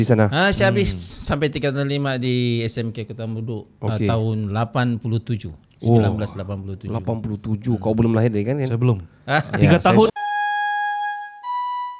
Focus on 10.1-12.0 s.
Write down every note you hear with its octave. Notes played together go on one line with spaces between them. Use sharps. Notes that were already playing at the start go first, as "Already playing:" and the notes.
G#5
B5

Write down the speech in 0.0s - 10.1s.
sana. Ah, saya habis sampai tingkatan 5 di SMK Kota Merudu Okey. ah, tahun 87. 1987. 87. Kau belum lahir lagi kan? kan? Saya belum. Ah, Tiga Ya, saya tahun